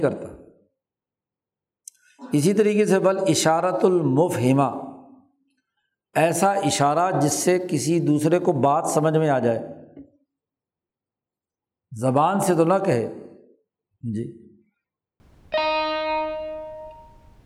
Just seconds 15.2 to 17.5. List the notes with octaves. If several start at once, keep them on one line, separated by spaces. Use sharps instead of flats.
D#5 A#5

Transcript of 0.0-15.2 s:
کرتا۔ اسی طریقے سے بل اشارت المفہمہ۔ ایسا اشارہ جس سے کسی دوسرے کو بات سمجھ میں آ جائے۔ زبان سے تو نہ کہے۔ جی۔